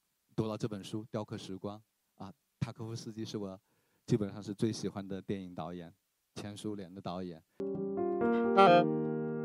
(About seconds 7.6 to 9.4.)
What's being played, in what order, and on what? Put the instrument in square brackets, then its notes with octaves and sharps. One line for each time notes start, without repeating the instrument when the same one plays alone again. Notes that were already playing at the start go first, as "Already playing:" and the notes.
Already playing: [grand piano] G3 C#4
G3
F4
A#3
G4
[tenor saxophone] G3
[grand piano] D#3 [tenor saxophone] F3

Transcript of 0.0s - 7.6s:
读了这本书《雕刻时光》，啊，塔科夫斯基是我基本上是最喜欢的电影导演，前苏联的导演。